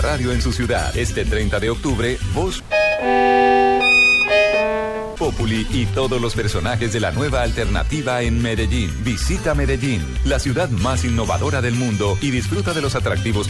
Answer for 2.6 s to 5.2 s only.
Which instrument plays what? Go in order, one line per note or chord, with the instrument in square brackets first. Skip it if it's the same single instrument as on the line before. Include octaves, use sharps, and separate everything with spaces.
[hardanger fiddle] D#5 G#5
B3 G4
D#6
G#4 D#5
A3